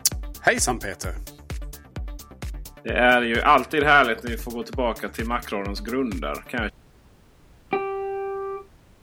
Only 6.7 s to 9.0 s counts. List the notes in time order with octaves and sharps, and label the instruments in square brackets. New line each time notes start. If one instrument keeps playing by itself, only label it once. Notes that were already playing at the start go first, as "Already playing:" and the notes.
[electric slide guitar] G4